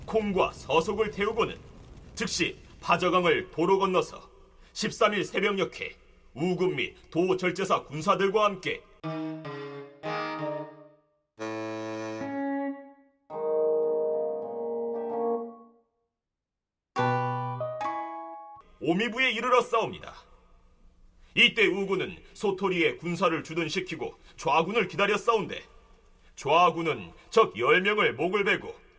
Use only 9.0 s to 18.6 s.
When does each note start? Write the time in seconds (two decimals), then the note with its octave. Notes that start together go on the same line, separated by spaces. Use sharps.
9.04 D#3
9.45 C#3
10.03 D#3 G#3 A#3
10.39 D3
11.40 A2
12.21 C#4
13.30 D#3 F#3 G#3 D#4
13.83 B3 D#4
14.13 C#3
14.42 A#2
14.93 A#3 D4 G4 E5
15.09 D3 A#3 C#4
16.96 B2 G4 B4 A5 C#6
17.61 D#5
17.81 D#4 E4 G#5 C#6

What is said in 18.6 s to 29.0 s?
오미부에 이르러 싸웁니다. 이때 우군은 소토리에 군사를 주둔시키고 좌군을 기다려 싸운데 좌군은 적 10명을 목을 베고